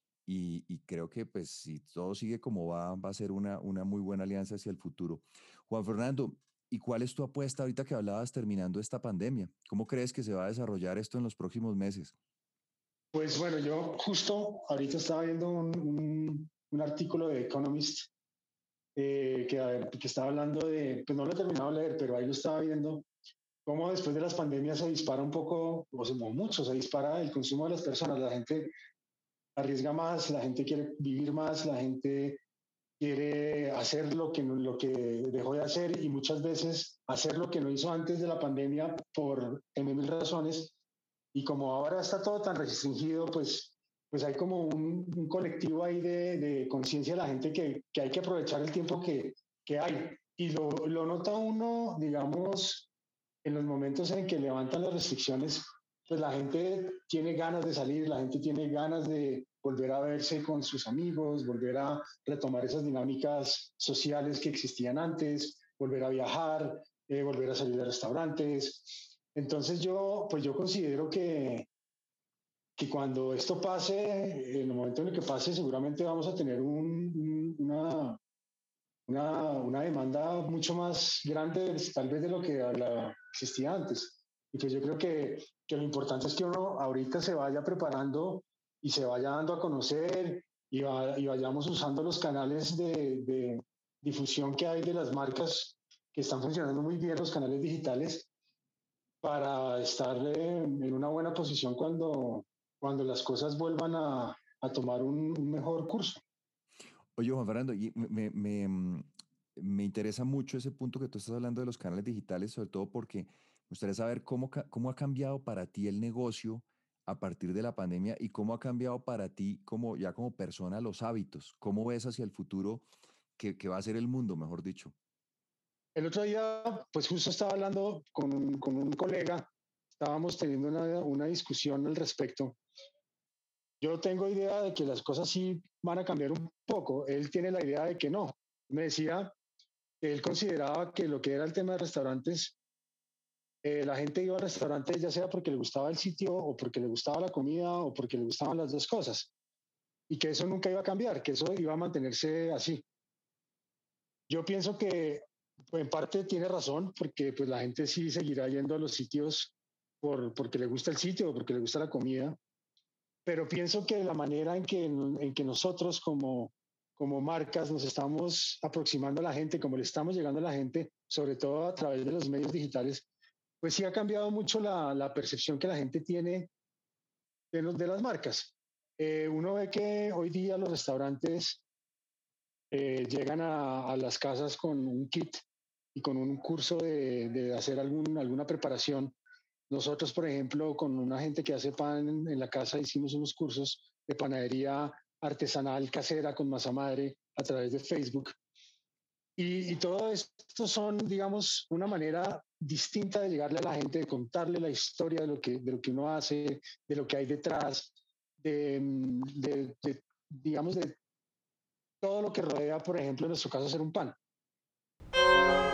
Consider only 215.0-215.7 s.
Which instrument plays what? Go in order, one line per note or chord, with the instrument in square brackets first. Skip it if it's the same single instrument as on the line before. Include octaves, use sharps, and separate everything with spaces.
[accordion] F#3 [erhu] C5
[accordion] C#3
G#4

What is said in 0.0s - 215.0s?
Y, creo que pues si todo sigue como va, va a ser una, una muy buena alianza hacia el futuro. Juan Fernando, ¿y cuál es tu apuesta ahorita que hablabas terminando esta pandemia? ¿Cómo crees que se va a desarrollar esto en los próximos meses? Pues bueno, yo justo ahorita estaba viendo un artículo de Economist eh, que, que, estaba hablando de, pues no lo he terminado de leer, pero ahí lo estaba viendo, cómo después de las pandemias se dispara un poco, o se, mucho, se dispara el consumo de las personas, la gente arriesga más, la gente quiere vivir más, la gente quiere hacer lo que, lo que dejó de hacer y muchas veces hacer lo que no hizo antes de la pandemia por en mil razones. Y como ahora está todo tan restringido, pues pues hay como un, colectivo ahí de, conciencia de la gente que, hay que aprovechar el tiempo que, hay. Y lo, nota uno, digamos, en los momentos en que levantan las restricciones, pues la gente tiene ganas de salir, la gente tiene ganas de volver a verse con sus amigos, volver a retomar esas dinámicas sociales que existían antes, volver a viajar, eh, volver a salir de restaurantes. Entonces yo, pues yo considero que, que cuando esto pase, en el momento en el que pase, seguramente vamos a tener una, una, demanda mucho más grande, tal vez de lo que existía antes. Y pues yo creo que, que, lo importante es que uno ahorita se vaya preparando y se vaya dando a conocer y, y vayamos usando los canales de, de, difusión que hay de las marcas que están funcionando muy bien, los canales digitales, para estar en una buena posición cuando, cuando las cosas vuelvan a, a tomar un, mejor curso. Oye, Juan Fernando, me, me, mm, me, interesa mucho ese punto que tú estás hablando de los canales digitales, sobre todo porque me gustaría saber cómo, cómo ha cambiado para ti el negocio a partir de la pandemia y cómo ha cambiado para ti como ya como persona los hábitos. ¿Cómo ves hacia el futuro que, que va a ser el mundo, mejor dicho? El otro día, pues justo estaba hablando con, con un colega, estábamos teniendo una, una discusión al respecto yo tengo idea de que las cosas sí van a cambiar un poco. Él tiene la idea de que no. Me decía él consideraba que lo que era el tema de restaurantes, eh, la gente iba a restaurantes ya sea porque le gustaba el sitio o porque le gustaba la comida o porque le gustaban las dos cosas. Y que eso nunca iba a cambiar, que eso iba a mantenerse así. Yo pienso que pues, en parte tiene razón, porque pues la gente sí seguirá yendo a los sitios por, porque le gusta el sitio porque le gusta la comida. Pero pienso que la manera en que, en que nosotros como, como marcas nos estamos aproximando a la gente, como le estamos llegando a la gente, sobre todo a través de los medios digitales, pues sí ha cambiado mucho la, la percepción que la gente tiene de, los, de las marcas. Eh, uno ve que hoy día los restaurantes eh, llegan a, a, las casas con un kit y con un curso de, de, hacer algún, alguna preparación. Nosotros, por ejemplo, con una gente que hace pan en, la casa, hicimos unos cursos de panadería artesanal casera con masa madre a través de Facebook. Y, y, todo esto son, digamos, una manera distinta de llegarle a la gente, de contarle la historia de lo que, de lo que uno hace, de lo que hay detrás, de, de, de digamos, de todo lo que rodea, por ejemplo, en nuestro caso, hacer un pan.